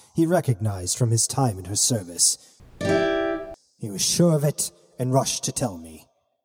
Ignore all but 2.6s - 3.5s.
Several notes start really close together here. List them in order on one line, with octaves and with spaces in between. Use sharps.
D5 G4 E4